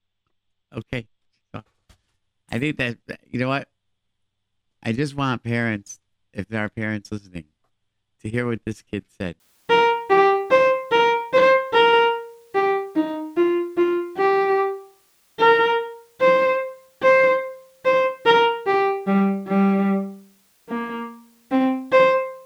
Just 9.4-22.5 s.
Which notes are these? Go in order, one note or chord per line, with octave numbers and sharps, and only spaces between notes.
A#4
G4
C5
A#4
C5
A#4
G4
D#4
F4
F4
G4
A#4
C5
C5
C5
A#4
G4
G3
G3
A#3
C4
C5